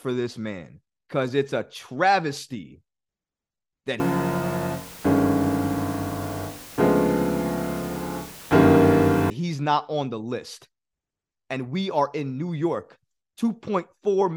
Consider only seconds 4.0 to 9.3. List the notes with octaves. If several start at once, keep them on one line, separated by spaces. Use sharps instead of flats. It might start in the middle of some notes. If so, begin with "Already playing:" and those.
Already playing: F#1 F#2 C#3 F3
G1 F#2 D#3 G#3 C#4
D2 C#3 F3 G#3 B3
G1 F#2 D#3 G3 A#3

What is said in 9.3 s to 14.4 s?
he's not on the list. And we are in New York. 2.4